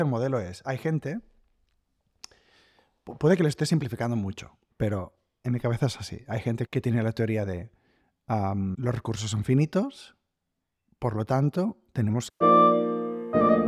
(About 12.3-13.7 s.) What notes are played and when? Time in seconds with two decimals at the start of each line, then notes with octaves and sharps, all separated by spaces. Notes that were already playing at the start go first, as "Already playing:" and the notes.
12.41 F3 A#3 D#4 D5
13.33 D2 D3 F3 A#3 D#5
13.41 D5
13.49 D#5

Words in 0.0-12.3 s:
el modelo es, hay gente, puede que lo esté simplificando mucho, pero en mi cabeza es así. Hay gente que tiene la teoría de los recursos son finitos, por lo tanto, tenemos